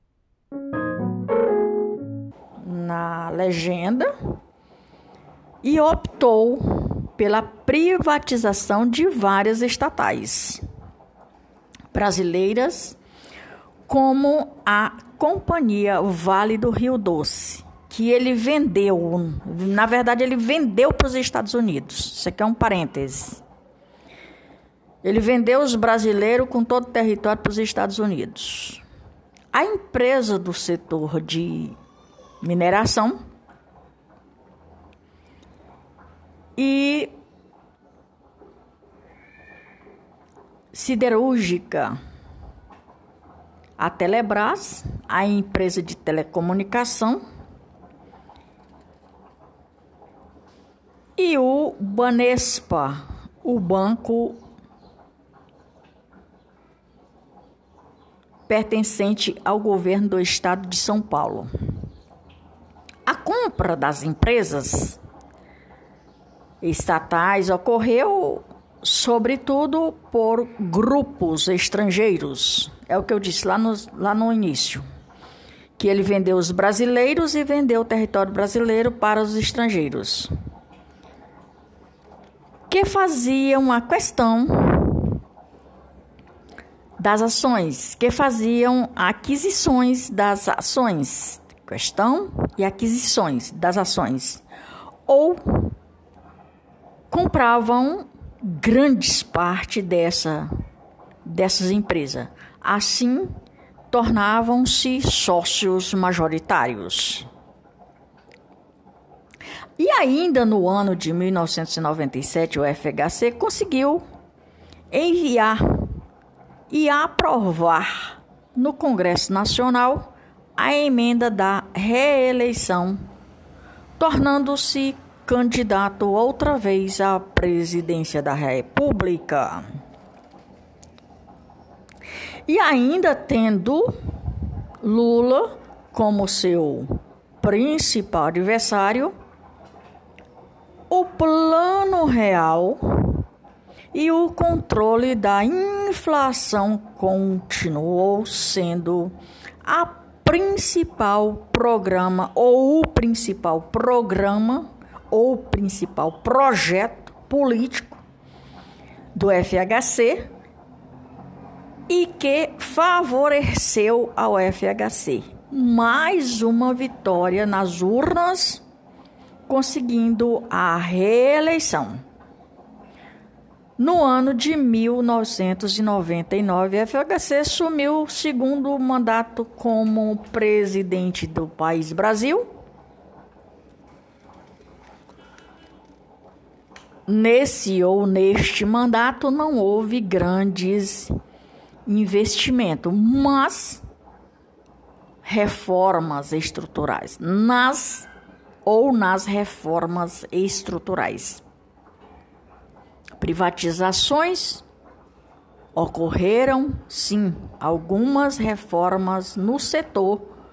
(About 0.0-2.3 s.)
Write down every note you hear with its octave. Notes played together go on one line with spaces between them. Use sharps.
C#4
F2 A#2 D#4 C5 D#6 G#6
A2 F#3 B3
G#3 A#3 A4 A#4 C5 C#5
A3 B3 E4 F#4 G#4
A2 C#4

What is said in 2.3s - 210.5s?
na legenda e optou pela privatização de várias estatais brasileiras, como a Companhia Vale do Rio Doce, que ele vendeu, na verdade, ele vendeu para os Estados Unidos. Isso aqui é um parêntese. Ele vendeu os brasileiros com todo o território para os Estados Unidos. A empresa do setor de mineração e siderúrgica, a Telebrás, a empresa de telecomunicação e o Banespa, o banco pertencente ao governo do estado de São Paulo. A compra das empresas estatais ocorreu, sobretudo, por grupos estrangeiros. É o que eu disse lá no, lá no início. Que ele vendeu os brasileiros e vendeu o território brasileiro para os estrangeiros. Que faziam a questão das ações, que faziam aquisições das ações, questão e aquisições das ações, ou compravam grandes parte dessa dessas empresas. Assim, tornavam-se sócios majoritários. E ainda no ano de 1997, o FHC conseguiu enviar e aprovar no Congresso Nacional a emenda da reeleição, tornando-se candidato outra vez à presidência da República. E ainda tendo Lula como seu principal adversário, o Plano Real e o controle da inflação continuou sendo a principal programa ou o principal programa ou principal projeto político do FHC e que favoreceu ao FHC. Mais uma vitória nas urnas, conseguindo a reeleição. No ano de 1999, a FHC assumiu o segundo mandato como presidente do país Brasil. Nesse ou neste mandato não houve grandes investimentos, mas reformas estruturais nas ou nas reformas estruturais privatizações ocorreram, sim, algumas reformas no setor